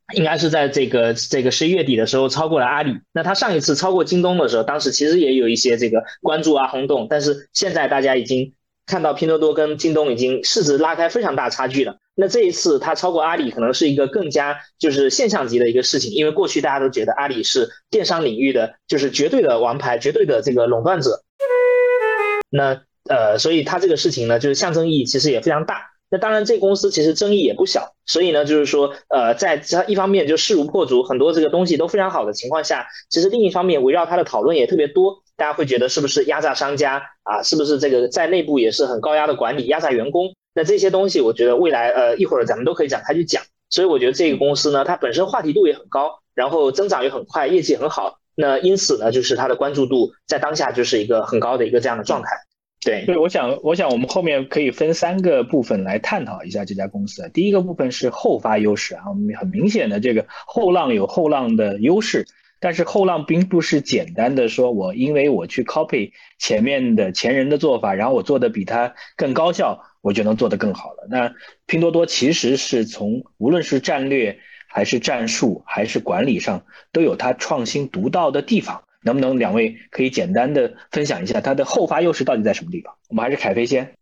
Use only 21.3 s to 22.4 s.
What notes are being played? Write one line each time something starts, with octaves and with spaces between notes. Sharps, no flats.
C#5
B4
A4
G#4